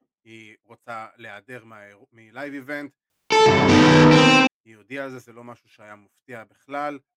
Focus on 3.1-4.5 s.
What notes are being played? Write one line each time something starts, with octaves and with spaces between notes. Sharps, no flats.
A4
C2 G2
D#3 B3
C4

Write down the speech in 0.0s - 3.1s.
היא רוצה להיעדר מלייב איבנט,